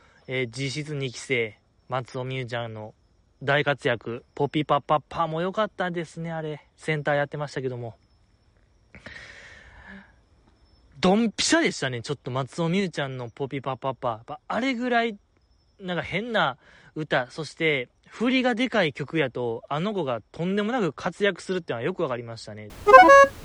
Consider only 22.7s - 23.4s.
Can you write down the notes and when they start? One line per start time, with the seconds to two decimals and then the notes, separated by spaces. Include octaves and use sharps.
22.87 G#4
22.93 C5
22.98 F#5
23.03 E4
23.08 C#5